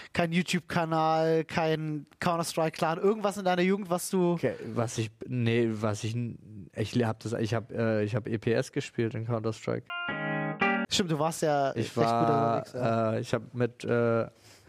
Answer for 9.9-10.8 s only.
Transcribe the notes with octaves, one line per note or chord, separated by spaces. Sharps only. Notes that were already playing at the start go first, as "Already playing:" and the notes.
Already playing: F4
D#3 G#3 C#4
G3 A#3 C#4 G4